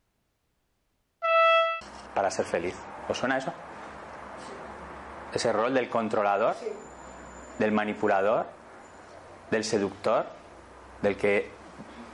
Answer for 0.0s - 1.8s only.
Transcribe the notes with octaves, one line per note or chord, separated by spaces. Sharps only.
E5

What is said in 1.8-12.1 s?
para ser feliz. ¿Os suena eso? Ese rol del controlador, del manipulador, del seductor, del que